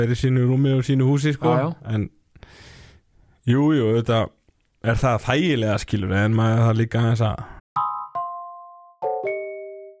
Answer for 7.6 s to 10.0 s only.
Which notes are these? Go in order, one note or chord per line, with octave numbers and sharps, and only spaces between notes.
G#5 B5 C6 D#6 E6
F5 C6
A4 C5 C#5 F#5 A5
G4 D#5 C#7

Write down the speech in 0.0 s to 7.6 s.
vera í sínu rúmi og sínu húsi sko. Já, já. en jú, jú, þetta er það þægilega skilur en maður það líka aðeins að